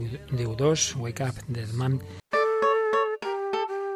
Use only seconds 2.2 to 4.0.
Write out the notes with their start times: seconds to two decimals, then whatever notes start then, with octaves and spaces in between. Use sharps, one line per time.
2.33 A4 D5
2.62 C#5
2.93 C#5
3.22 G4 A#4
3.53 A4
3.68 G4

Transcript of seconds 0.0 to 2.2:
de U2, Wake Up Dead Man,